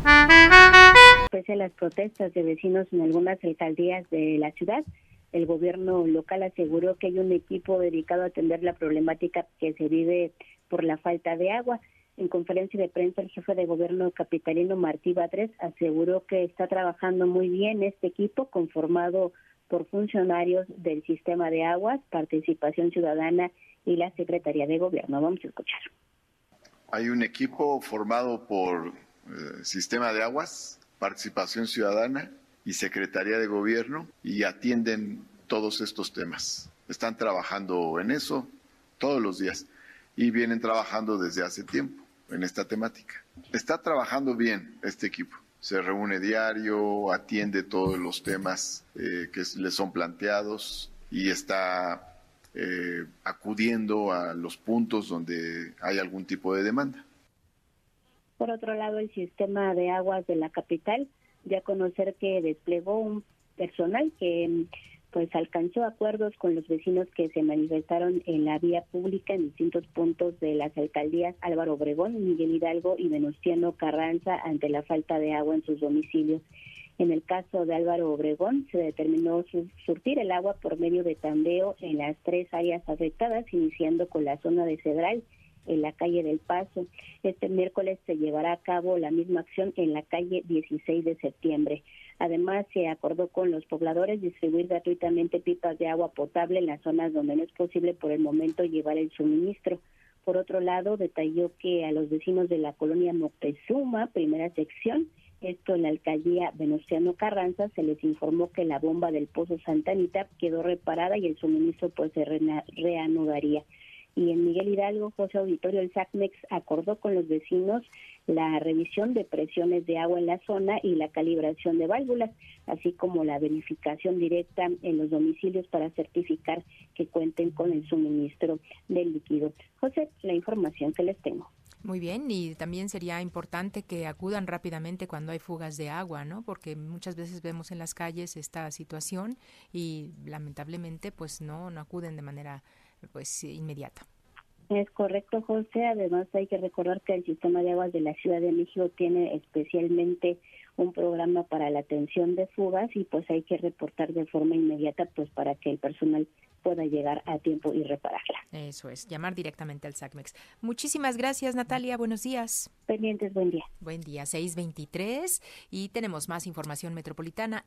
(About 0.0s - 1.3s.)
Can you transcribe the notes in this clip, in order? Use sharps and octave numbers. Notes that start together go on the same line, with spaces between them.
D4
E4
F#4
F#4
B4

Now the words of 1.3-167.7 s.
Pese a las protestas de vecinos en algunas alcaldías de la ciudad, el gobierno local aseguró que hay un equipo dedicado a atender la problemática que se vive por la falta de agua. En conferencia de prensa, el jefe de gobierno capitalino Martí Batres aseguró que está trabajando muy bien este equipo conformado por funcionarios del sistema de aguas, participación ciudadana y la Secretaría de Gobierno. Vamos a escuchar. Hay un equipo formado por eh, sistema de aguas, participación ciudadana y Secretaría de Gobierno y atienden todos estos temas. Están trabajando en eso todos los días y vienen trabajando desde hace tiempo en esta temática. Está trabajando bien este equipo. Se reúne diario, atiende todos los temas eh, que le son planteados y está eh, acudiendo a los puntos donde hay algún tipo de demanda. Por otro lado, el sistema de aguas de la capital, ya conocer que desplegó un personal que pues alcanzó acuerdos con los vecinos que se manifestaron en la vía pública en distintos puntos de las alcaldías Álvaro Obregón, Miguel Hidalgo y Venustiano Carranza ante la falta de agua en sus domicilios. En el caso de Álvaro Obregón, se determinó surtir el agua por medio de tandeo en las tres áreas afectadas, iniciando con la zona de Cedral en la calle del Paso. Este miércoles se llevará a cabo la misma acción en la calle 16 de septiembre. Además, se acordó con los pobladores distribuir gratuitamente pipas de agua potable en las zonas donde no es posible por el momento llevar el suministro. Por otro lado, detalló que a los vecinos de la colonia Moctezuma, primera sección, esto en la alcaldía Venustiano Carranza, se les informó que la bomba del Pozo Santa Anita quedó reparada y el suministro pues se reanudaría. Y en Miguel Hidalgo, José Auditorio, el SACMEX acordó con los vecinos la revisión de presiones de agua en la zona y la calibración de válvulas, así como la verificación directa en los domicilios para certificar que cuenten con el suministro del líquido. José, la información que les tengo. Muy bien, y también sería importante que acudan rápidamente cuando hay fugas de agua, ¿no? Porque muchas veces vemos en las calles esta situación y lamentablemente pues no no acuden de manera pues inmediata. Es correcto, José. Además, hay que recordar que el sistema de aguas de la Ciudad de México tiene especialmente un programa para la atención de fugas y pues hay que reportar de forma inmediata pues para que el personal pueda llegar a tiempo y repararla. Eso es, llamar directamente al SACMEX. Muchísimas gracias, Natalia. Buenos días. Pendientes, buen día. Buen día, 623. Y tenemos más información metropolitana.